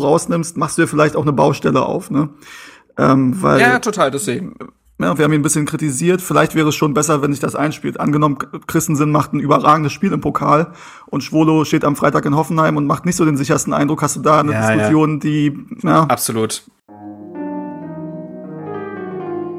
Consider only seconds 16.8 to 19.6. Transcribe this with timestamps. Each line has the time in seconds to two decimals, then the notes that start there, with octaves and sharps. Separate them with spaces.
16.88 G#2
17.04 G#2
17.20 F3
17.35 F#3 D4
17.50 B2
17.66 E2
17.81 E2 D#4
17.97 F#3
18.12 B2
18.27 F#3
18.44 D#3
18.58 G#2
18.66 G#4
18.74 G#2 G4
18.90 F#3
18.97 F#4
19.05 D#3
19.11 F#4
19.20 G#2 F4
19.36 E3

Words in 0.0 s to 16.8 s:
rausnimmst, machst du ja vielleicht auch eine Baustelle auf, ne? Ähm, weil, ja, total, deswegen. Ja, wir haben ihn ein bisschen kritisiert. Vielleicht wäre es schon besser, wenn sich das einspielt. Angenommen, Christensen macht ein überragendes Spiel im Pokal und Schwolo steht am Freitag in Hoffenheim und macht nicht so den sichersten Eindruck. Hast du da eine ja, Diskussion, ja. die, ja. Absolut.